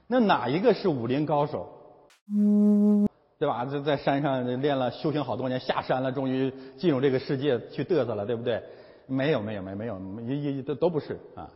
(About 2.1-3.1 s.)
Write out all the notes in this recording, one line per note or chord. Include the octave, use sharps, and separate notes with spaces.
G#3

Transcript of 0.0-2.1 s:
那哪一个是武林高手，